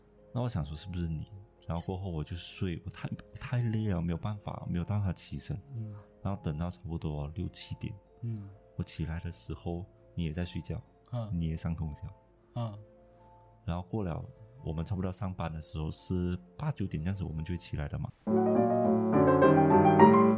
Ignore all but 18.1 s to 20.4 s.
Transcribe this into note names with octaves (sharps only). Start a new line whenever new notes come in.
A2 F#3
F#5
D#5
A#2 F#3 D5
D#5
A2 F#3
F#2 D3 F#3 D5
C5
F#2 D#3 G3 C5
G5
G2 D#3 F#3 A5
G5
A2 G3 A#5
C6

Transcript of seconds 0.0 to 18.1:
那我想说是不是你？然后过后我就睡，我太太累了，没有办法，没有办法起身。嗯。然后等到差不多六七点，嗯我起来的时候，你也在睡觉，嗯你也上通宵。嗯然后过了我们差不多上班的时候是八九点这样子，我们就会起来的嘛。